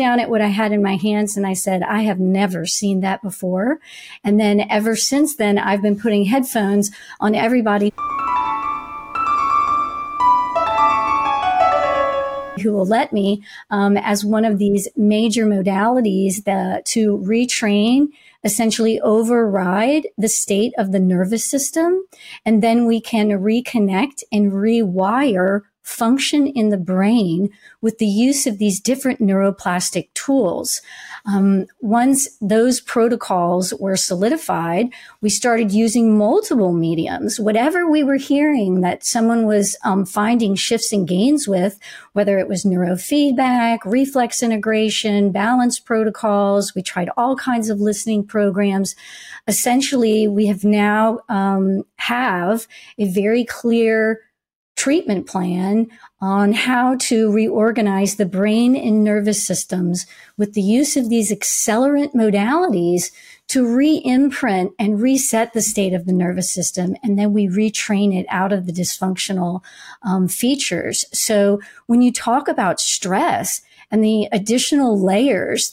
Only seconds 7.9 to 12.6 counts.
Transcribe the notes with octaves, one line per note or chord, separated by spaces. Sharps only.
D6
C#6
E6
B5
A5
C#6
D6
E6
D6
C#6
D6
D6
B5
E5
A5
D6
C#6
C#6
G#5
F#5
E5
D5
C#5
C#5
C#5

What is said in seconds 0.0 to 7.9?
down at what I had in my hands and I said, I have never seen that before. And then ever since then, I've been putting headphones on everybody